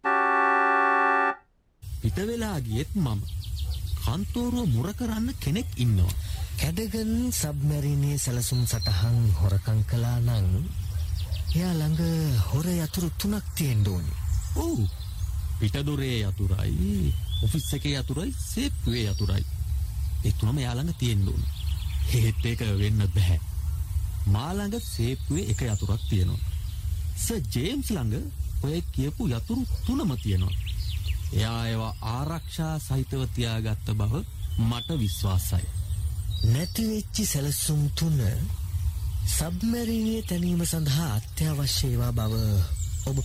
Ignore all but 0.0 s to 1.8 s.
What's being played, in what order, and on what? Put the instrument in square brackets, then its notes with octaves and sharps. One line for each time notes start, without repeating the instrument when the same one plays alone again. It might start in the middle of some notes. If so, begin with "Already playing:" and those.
[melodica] C#4 F#4 G4 A5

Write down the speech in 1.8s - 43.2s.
පිටවෙලා ගියෙත් මම. කන්තෝරුව මුර කරන්න කෙනෙක් ඉන්නවා. කැඩගන් සබ්මැරිනේ සැලසුම් සටහන් හොරකං කලා නං එයා ළඟ හොර යතුරු තුනක් තියෙන්ඩ ඕනි ඔවු පිටදොරේ යතුරයි ඔෆිස් එකේ යතුරයි සේප්පුවේ යතුරයි. එතුනම යාළඟ තියෙන්ඩුවන්. හෙත් ඒක වෙන්න බැහැ. මාළඟ සේප්පුවේ එක යතුරක් තියෙනවා. ස ජේම්ස් ළඟ ඔය කියපු යතුරු තුනම තියෙනවා. එයා ඒවා ආරක්ෂා සහිතව තියාගත්ත බව මට විශ්වාසයි. නැතිවෙච්චි සැලසුම් තුන සබ්මැරීනිය තැනීම සඳහා අත්‍යවශ්‍ය ඒවා බව ඔබ